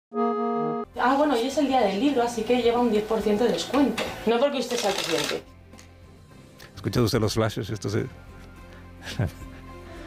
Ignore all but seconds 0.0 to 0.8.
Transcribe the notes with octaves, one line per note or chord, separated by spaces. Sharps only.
A#3 G#4
A#3
D#3